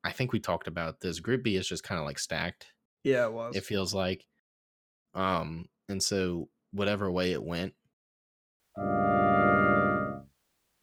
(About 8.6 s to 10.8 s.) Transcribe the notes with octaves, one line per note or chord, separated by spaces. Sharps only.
C#2 G2 A#2 D5 D#5 F5